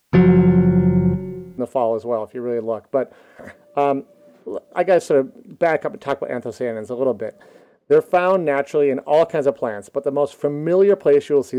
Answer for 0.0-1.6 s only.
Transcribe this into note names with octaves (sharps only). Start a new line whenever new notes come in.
F#1 F3 F#3